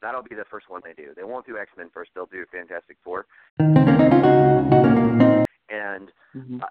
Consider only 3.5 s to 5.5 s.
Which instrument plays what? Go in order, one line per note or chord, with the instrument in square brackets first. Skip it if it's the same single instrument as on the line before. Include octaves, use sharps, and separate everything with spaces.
[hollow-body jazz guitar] D#3
C#2 C4
A#3 C#4
C#2
C4 D#4
C#2 C#4 F4
C#3 D#4 F#4
C#2
C#3
A#2 D#4 F#4
A#3 C#4
A#2
A#3
A#2
C4 D#4